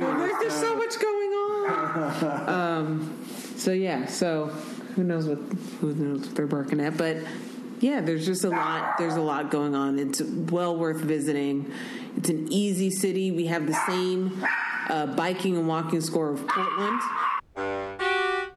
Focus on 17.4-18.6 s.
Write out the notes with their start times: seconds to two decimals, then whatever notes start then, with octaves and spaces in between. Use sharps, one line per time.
17.56 G2
18.00 F#4 G4